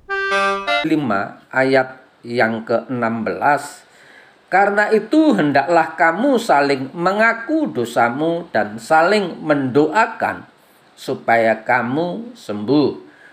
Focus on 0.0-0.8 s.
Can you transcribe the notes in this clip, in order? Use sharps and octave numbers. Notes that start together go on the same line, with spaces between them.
G4
G3
D4 F5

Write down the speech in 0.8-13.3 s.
5 ayat yang ke-16, karena itu hendaklah kamu saling mengaku dosamu dan saling mendoakan supaya kamu sembuh.